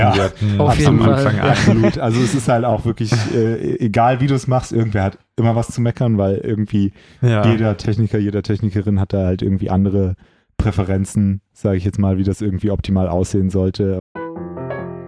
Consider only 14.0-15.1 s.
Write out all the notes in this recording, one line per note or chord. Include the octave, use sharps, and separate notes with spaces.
E3 B4
F2
C3
C#5
F2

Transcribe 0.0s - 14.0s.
Ja. Wir hatten Auf jeden Fall. Anfang an. Absolut. Also es ist halt auch wirklich, äh, egal wie du es machst, irgendwer hat immer was zu meckern, weil irgendwie Ja. jeder Techniker, jeder Technikerin hat da halt irgendwie andere Präferenzen, sage ich jetzt mal, wie das irgendwie optimal aussehen sollte.